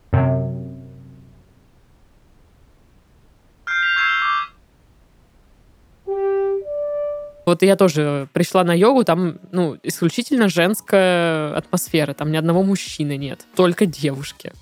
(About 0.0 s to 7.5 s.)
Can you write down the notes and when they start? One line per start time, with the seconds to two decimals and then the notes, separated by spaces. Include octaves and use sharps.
0.13 F#2 C3
3.67 F6 G6 C7
3.82 G6 B6 F7
3.96 C#6 E6 G#6 C7 E7
4.08 G7
4.22 D6
6.07 G4
6.63 D5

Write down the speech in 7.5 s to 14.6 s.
вот я тоже пришла на йогу, там, ну, исключительно женская атмосфера. Там ни одного мужчины нет, только девушки.